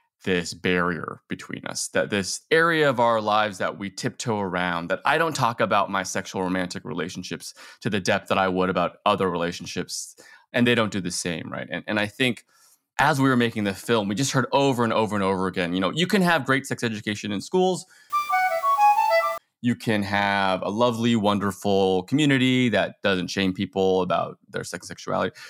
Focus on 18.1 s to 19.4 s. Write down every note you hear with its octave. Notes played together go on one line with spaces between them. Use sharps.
D6
F#5
E5
C#6
G#5
A5
E5
D6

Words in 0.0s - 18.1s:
this barrier between us, that this area of our lives that we tiptoe around, that I don't talk about my sexual romantic relationships to the depth that I would about other relationships. And they don't do the same, right? And, and I think as we were making the film, we just heard over and over and over again, you know, you can have great sex education in schools.